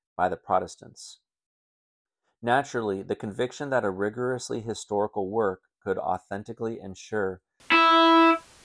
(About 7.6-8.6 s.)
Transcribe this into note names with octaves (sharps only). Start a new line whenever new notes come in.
E4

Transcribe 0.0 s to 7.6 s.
by the Protestants. Naturally, the conviction that a rigorously historical work could authentically ensure